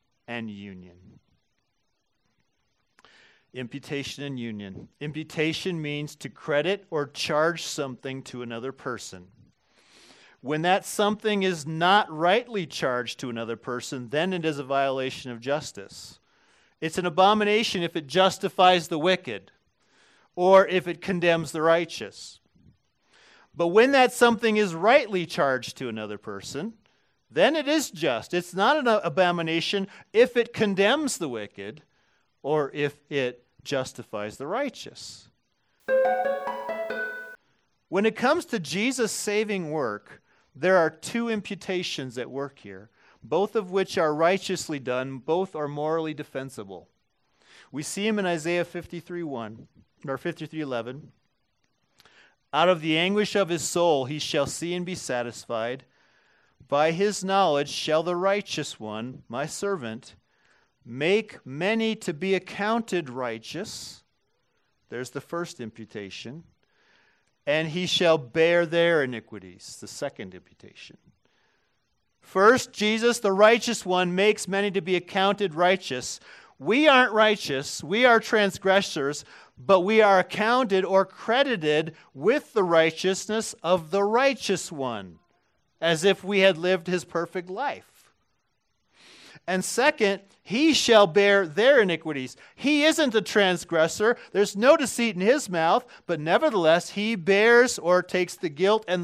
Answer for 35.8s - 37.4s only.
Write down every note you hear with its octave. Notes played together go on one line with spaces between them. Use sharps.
C5
F#5
C#5
B5
E5
B4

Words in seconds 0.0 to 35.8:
and union. Imputation and union. Imputation means to credit or charge something to another person. When that something is not rightly charged to another person, then it is a violation of justice. It's an abomination if it justifies the wicked or if it condemns the righteous. But when that something is rightly charged to another person, then it is just. It's not an abomination if it condemns the wicked or if it justifies the righteous.